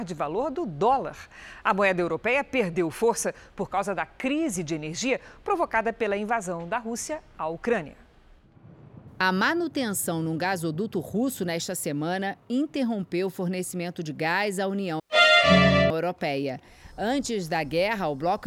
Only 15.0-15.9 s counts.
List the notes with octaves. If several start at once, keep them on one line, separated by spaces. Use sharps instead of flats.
D#5 F5
E2 C#3 F#3 D5 E5